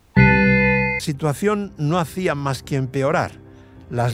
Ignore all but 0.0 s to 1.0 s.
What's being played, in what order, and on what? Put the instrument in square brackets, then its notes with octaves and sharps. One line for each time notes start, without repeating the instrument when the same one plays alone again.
[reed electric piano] C2 [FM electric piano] G3 [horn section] B4 A5 [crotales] B6 C7 D#7